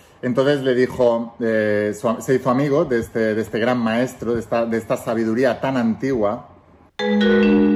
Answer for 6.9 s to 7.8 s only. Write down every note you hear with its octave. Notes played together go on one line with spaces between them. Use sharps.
G#3 G#4 B4
F#4 A#4
G#3
D4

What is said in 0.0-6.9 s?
Entonces le dijo, eh, se hizo amigo de este, de este gran maestro, de esta, de esta sabiduría tan antigua,